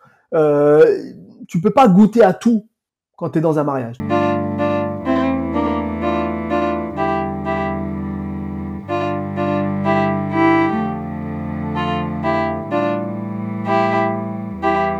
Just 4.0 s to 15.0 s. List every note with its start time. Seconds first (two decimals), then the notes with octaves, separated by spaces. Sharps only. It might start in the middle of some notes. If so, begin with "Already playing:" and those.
Already playing: G2 D3 A3
4.10 D4 F4
4.58 D4 F4
5.06 E2 E3 A3 C4 E4
5.54 A#3 D4
6.02 D4 F4
6.50 D4 F4
6.97 E2 D3 G3 E4 G4
7.45 E4 G4
8.88 G2 D3 G3 D4 F4
9.37 D4 F4
9.85 E4 G4
10.32 E4 G4
10.80 F2 D3 F3 A3
11.76 F4 A4
12.24 E4 G4
12.71 A2 E3 G3 D4 F4
13.67 E4 G4
14.63 E2 E3 G3 E4 G4